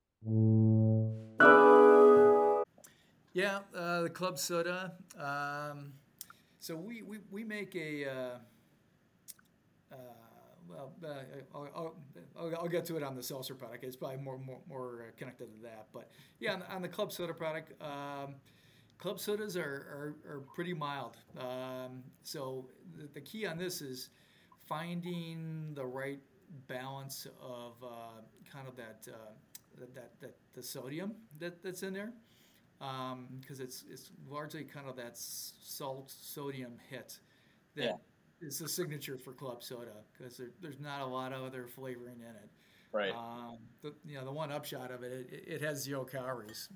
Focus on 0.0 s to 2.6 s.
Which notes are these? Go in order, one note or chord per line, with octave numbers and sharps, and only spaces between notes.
A2
B3 D4 D#4 G#4 B4 D5 E5 F#6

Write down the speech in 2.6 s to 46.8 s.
Yeah, uh, the club soda. Um, so we, we, we make a, uh, uh, well, uh, I'll, I'll, I'll, I'll get to it on the seltzer product. It's probably more more, more uh, connected to that. But yeah, on the, on the club soda product, um, club sodas are, are, are pretty mild. Um, so the, the key on this is finding the right balance of uh, kind of that, uh, that, that, the sodium that, that's in there because it's it's largely kind of that salt sodium hit that is the signature for club soda because there, there's not a lot of other flavoring in it. right. Um, the, you know the one upshot of it, it, it has zero calories.